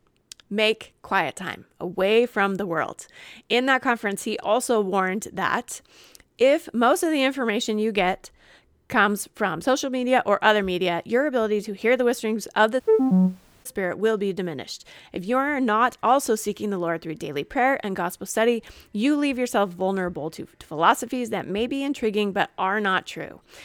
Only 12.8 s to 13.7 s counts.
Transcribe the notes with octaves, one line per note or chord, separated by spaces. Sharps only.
A4
C4
F#3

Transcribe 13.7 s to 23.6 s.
Spirit will be diminished. If you are not also seeking the Lord through daily prayer and gospel study, you leave yourself vulnerable to, to philosophies that may be intriguing but are not true.